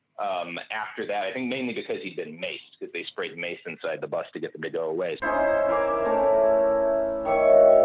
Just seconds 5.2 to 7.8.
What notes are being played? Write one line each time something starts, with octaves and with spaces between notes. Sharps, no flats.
C#4 D#4 E4 C5
E4 A#4 G#5 D6
A3 C#4 A#5
D#3 C#5 E5 C#6
F#4